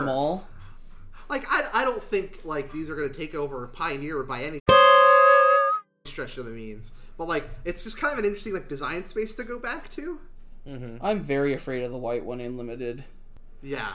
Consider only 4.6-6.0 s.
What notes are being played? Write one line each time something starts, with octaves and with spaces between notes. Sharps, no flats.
C5 C#5 D#6